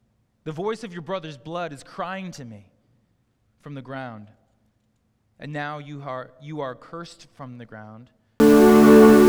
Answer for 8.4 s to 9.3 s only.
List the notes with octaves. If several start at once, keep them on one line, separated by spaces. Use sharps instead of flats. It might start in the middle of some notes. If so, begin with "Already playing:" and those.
Already playing: D3 A3 D4
F#4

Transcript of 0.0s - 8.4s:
The voice of your brother's blood is crying to me from the ground. And now you are, you are cursed from the ground,